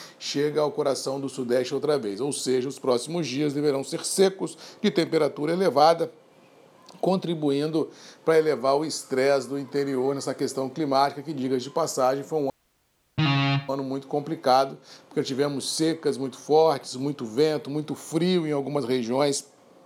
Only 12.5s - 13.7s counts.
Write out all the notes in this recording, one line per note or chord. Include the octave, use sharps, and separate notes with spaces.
D#3
C#3